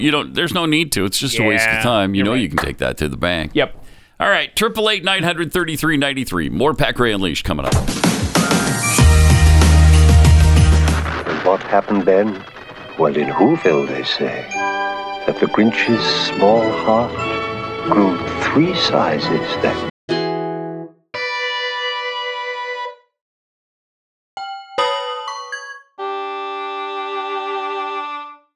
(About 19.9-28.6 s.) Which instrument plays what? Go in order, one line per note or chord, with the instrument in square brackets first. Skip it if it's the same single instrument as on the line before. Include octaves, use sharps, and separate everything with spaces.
[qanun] E3 F#4 G#4 C6
[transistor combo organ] B4 [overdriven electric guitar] D5
[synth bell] G5
B4 C#5 A5 B5 D#6 F#7
C#6
G#6
[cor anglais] D4 [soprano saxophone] G4